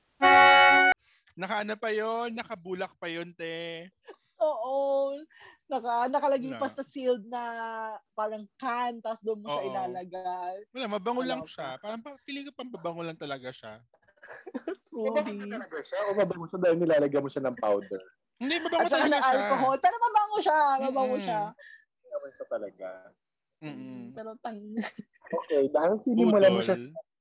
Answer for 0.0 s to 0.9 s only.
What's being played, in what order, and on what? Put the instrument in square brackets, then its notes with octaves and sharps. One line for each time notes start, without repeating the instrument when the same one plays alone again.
[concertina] C#4 F#4 F#5